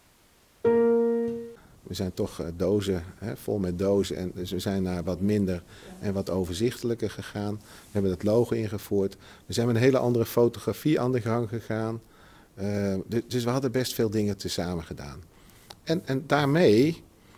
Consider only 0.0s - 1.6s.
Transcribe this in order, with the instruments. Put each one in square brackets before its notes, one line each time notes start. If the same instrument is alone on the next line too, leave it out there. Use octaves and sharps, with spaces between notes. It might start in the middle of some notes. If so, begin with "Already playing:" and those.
[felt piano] A#3 A#4